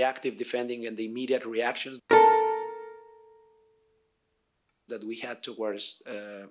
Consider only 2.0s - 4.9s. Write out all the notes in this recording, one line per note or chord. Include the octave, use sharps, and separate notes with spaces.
A4 A#4